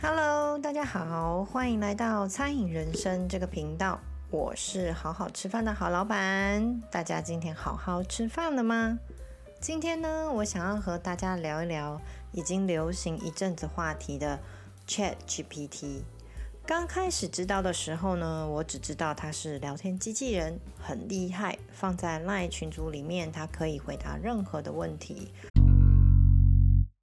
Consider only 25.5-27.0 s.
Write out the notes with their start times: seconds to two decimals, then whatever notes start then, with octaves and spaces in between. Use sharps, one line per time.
25.56 F#1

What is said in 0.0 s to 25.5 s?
Hello，大家好，欢迎来到餐饮人生这个频道。我是好好吃饭的好老板。大家今天好好吃饭了吗？今天呢，我想要和大家聊一聊已经流行一阵子话题的 ChatGPT。刚开始知道的时候呢，我只知道它是聊天机器人，很厉害，放在 LINE 群组里面，它可以回答任何的问题，